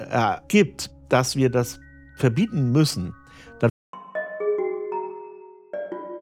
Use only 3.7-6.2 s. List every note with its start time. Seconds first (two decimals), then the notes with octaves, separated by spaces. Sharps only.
3.93 C6
4.15 D#5
4.40 G#4
4.58 F#4
4.92 A#5
5.73 D5
5.92 F4